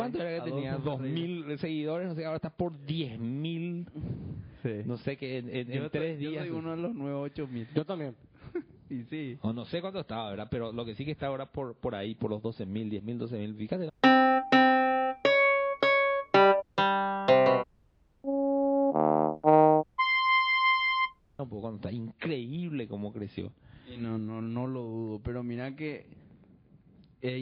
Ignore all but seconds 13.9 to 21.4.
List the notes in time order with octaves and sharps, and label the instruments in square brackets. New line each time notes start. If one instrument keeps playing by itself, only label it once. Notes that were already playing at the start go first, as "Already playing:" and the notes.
[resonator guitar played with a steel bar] C4
C4
C#5
C#5
G3
[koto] G3
C3
B2
[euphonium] C#4
D#2
D#3
[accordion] C6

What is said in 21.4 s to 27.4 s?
un poco cuando está. Increíble cómo creció. Y no, no, no lo dudo. Pero mira que es